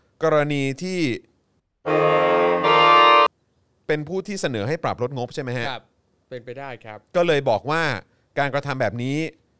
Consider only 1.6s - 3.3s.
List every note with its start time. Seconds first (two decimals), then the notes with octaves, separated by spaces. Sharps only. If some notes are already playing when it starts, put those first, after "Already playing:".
1.86 F2 D#3
2.64 D#4 F4 G4 A4 A#4 D5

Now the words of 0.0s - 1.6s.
กรณีที่